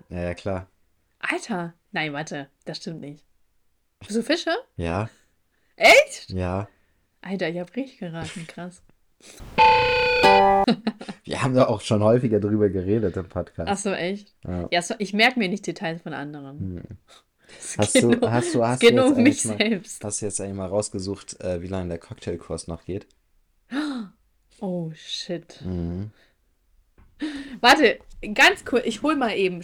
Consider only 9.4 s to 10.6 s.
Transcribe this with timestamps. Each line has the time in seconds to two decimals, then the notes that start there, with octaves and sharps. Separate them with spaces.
9.59 B4 C5 A5
10.23 G3 G#5 A5 B5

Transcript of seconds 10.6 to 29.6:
Wir haben da auch schon häufiger drüber geredet im Podcast. Ach so, echt? Ja. Ja, so, ich merke mir nicht Details von anderen. Es Hast du, hast hast um mich mal, selbst. hast du jetzt eigentlich mal rausgesucht, äh, wie lange der Cocktailkurs noch geht? Oh, shit. Mhm. Warte, ganz kurz, ich hol mal eben.